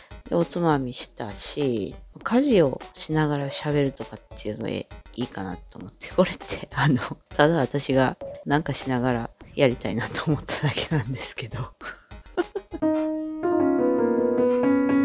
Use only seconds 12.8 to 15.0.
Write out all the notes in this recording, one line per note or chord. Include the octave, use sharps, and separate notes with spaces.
D#4
F4
D#4
C#4
B3
A#3
B3
B3
C#4
C#4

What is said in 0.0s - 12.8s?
おつまみしたし、家事をしながら喋るとかっていうのでいいかなと思って、これって、 あの、ただ私がなんかしながらやりたいなと思っただけなんですけど。